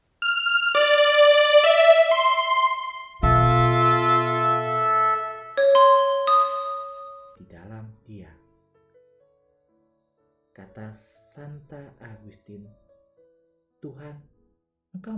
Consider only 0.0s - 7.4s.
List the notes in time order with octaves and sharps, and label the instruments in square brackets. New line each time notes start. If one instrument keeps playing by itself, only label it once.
[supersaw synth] F6
D5
E5
C6
[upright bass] B2 [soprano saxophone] F4 [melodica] A4 E5
[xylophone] C#5
C6
D#6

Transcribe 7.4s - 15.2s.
di dalam Dia. Kata Santa Agustin, Tuhan, Engkau